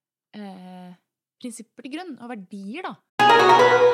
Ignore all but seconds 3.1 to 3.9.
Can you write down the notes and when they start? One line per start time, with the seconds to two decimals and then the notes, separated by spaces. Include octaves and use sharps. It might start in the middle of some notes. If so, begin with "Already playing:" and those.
3.19 G#4
3.29 A#4
3.39 F#4
3.49 A#4
3.59 B4